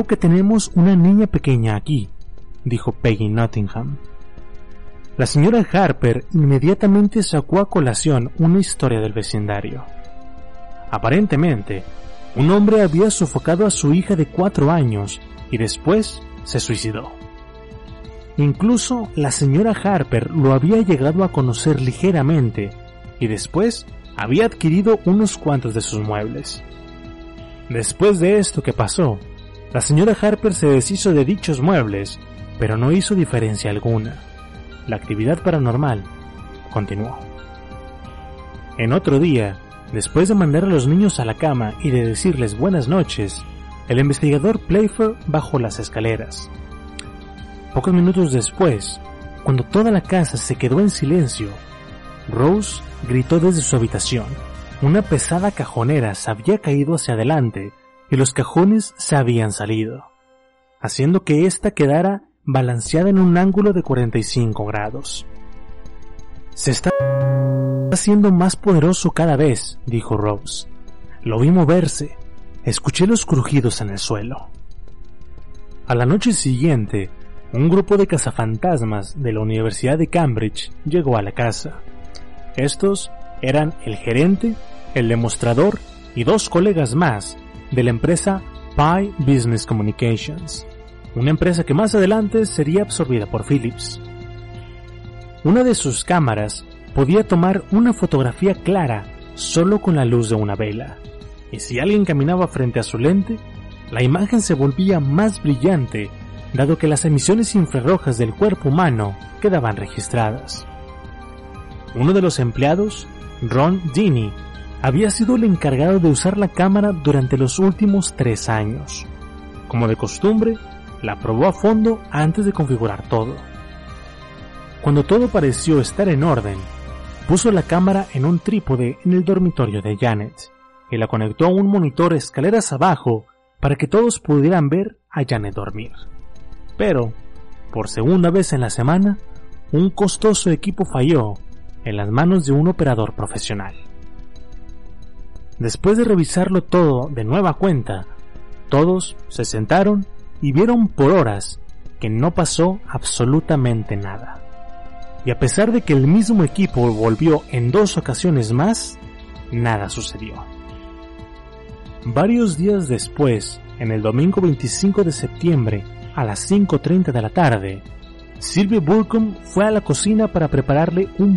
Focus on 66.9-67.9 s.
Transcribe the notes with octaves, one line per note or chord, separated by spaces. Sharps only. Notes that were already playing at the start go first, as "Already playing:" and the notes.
Already playing: C#5
C3
C3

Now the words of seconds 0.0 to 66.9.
que tenemos una niña pequeña aquí, dijo Peggy Nottingham. La señora Harper inmediatamente sacó a colación una historia del vecindario. Aparentemente, un hombre había sofocado a su hija de cuatro años y después se suicidó. Incluso la señora Harper lo había llegado a conocer ligeramente y después había adquirido unos cuantos de sus muebles. Después de esto que pasó, la señora Harper se deshizo de dichos muebles, pero no hizo diferencia alguna. La actividad paranormal continuó. En otro día, después de mandar a los niños a la cama y de decirles buenas noches, el investigador Playfair bajó las escaleras. Pocos minutos después, cuando toda la casa se quedó en silencio, Rose gritó desde su habitación. Una pesada cajonera se había caído hacia adelante y los cajones se habían salido, haciendo que ésta quedara balanceada en un ángulo de 45 grados. Se está